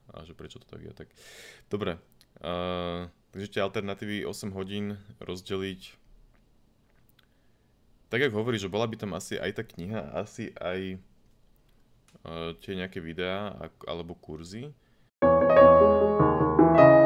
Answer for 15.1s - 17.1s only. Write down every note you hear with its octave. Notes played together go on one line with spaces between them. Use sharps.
E2 C#5
E2 C#5
D#5
E2 C#5
G#3
G#3
D#2
D#2
E3
E5
C#3 D#5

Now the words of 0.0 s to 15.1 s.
A že prečo to tak je, tak... Dobre. Uh, takže tie alternatívy 8 hodín rozdeliť tak ako hovorí, že bola by tam asi aj tá kniha, asi aj uh, tie nejaké videá alebo kurzy,